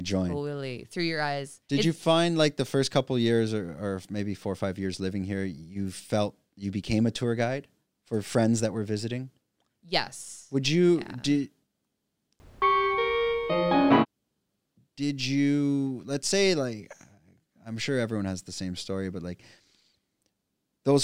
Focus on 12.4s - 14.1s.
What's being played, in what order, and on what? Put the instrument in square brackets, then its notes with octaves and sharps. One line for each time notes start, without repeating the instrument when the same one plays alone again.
[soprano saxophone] G4 [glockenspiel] C#6 C#7
[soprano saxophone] A#4
[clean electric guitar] F3 [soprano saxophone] D#5
[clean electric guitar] F#2 D4 [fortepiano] G#5
[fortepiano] A2 C#3 B5 [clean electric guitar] E3 F#3 A#3 [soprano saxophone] F#4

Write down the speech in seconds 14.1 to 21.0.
did you let's say like I'm sure everyone has the same story, but like those